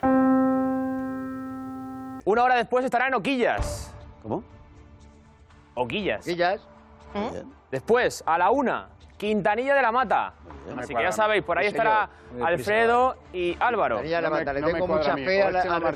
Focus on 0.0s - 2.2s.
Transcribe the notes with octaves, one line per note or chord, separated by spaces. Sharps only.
C4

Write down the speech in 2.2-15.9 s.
Una hora después estará en Oquillas. ¿Cómo? Oquillas. Oquillas. Después, a la una, Quintanilla de la Mata. Así que ya sabéis, por ahí estará. Alfredo y Álvaro. Quintanilla de la Mata, le no me tengo mucha a fe a la- al Martínez